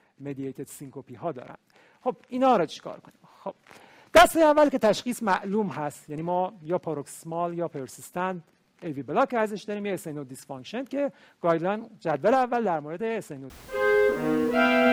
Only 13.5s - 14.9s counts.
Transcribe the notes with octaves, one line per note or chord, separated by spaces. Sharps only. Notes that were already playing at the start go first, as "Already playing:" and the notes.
G#4 C5
D#3 B3
B3 B4 E5 F5 G5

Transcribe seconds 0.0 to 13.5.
mediated syncope ی ها دارن. خب اینا رو چیکار کنیم؟ خب دسته اول که تشخیص معلوم هست یعنی ما یا paroxysmal یا persistent AV block ازش داریم یا sinus node dysfunction که guideline جدول اول در مورد sinus